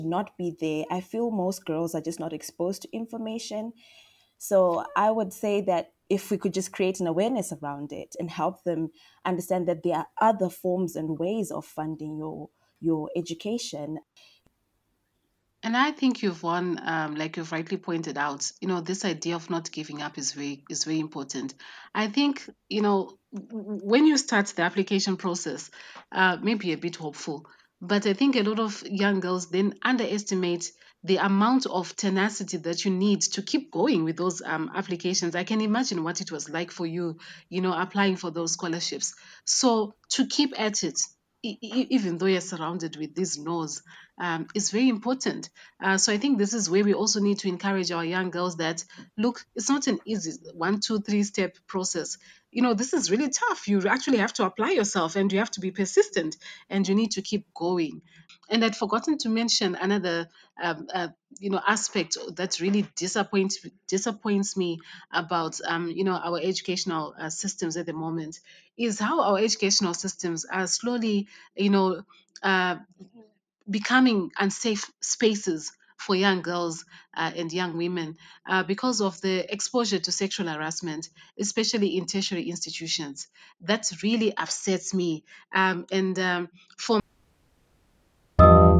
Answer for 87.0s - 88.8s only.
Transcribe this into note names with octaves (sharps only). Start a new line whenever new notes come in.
E2 G2 F3 D#5 D#6 E6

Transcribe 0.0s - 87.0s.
not be there. I feel most girls are just not exposed to information. So I would say that if we could just create an awareness around it and help them understand that there are other forms and ways of funding your your education and I think you've won, um, like you've rightly pointed out. You know, this idea of not giving up is very is very important. I think you know when you start the application process, uh, maybe a bit hopeful, but I think a lot of young girls then underestimate the amount of tenacity that you need to keep going with those um, applications. I can imagine what it was like for you, you know, applying for those scholarships. So to keep at it, even though you're surrounded with these no's, um, is very important. Uh, so I think this is where we also need to encourage our young girls that look, it's not an easy one, two, three step process. You know, this is really tough. You actually have to apply yourself and you have to be persistent and you need to keep going. And I'd forgotten to mention another, um, uh, you know, aspect that really disappoints disappoints me about, um, you know, our educational uh, systems at the moment is how our educational systems are slowly, you know, uh, becoming unsafe spaces for young girls uh, and young women uh, because of the exposure to sexual harassment, especially in tertiary institutions. That really upsets me. Um, and um, for